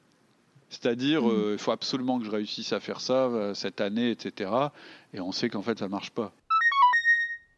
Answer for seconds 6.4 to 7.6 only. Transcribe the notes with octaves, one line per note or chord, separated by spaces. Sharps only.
E6
A#6
C#6
B5
A#6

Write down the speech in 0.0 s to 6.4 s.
C'est-à-dire, hmm. euh, il faut absolument que je réussisse à faire ça cette année, etc. Et on sait qu'en fait, ça marche pas.